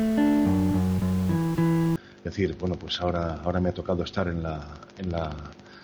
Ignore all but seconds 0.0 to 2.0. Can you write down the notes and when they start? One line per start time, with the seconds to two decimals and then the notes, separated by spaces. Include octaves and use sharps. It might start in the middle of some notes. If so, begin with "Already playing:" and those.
Already playing: A3
0.18 D4
0.45 F#2
0.74 F#2
1.02 F#2
1.29 E3
1.58 E3